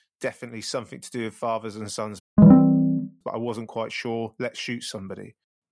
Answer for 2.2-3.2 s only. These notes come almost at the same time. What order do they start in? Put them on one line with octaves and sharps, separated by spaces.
G#3 E3 G3 C4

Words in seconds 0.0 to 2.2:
definitely something to do with fathers and sons.